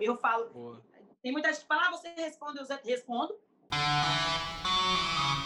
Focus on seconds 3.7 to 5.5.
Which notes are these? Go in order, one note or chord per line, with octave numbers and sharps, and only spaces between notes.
D3
E3
F#3
E3
C#3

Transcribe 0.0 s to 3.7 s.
Eu falo. Boa. Tem muita gente que fala, ah, você responde, eu respondo.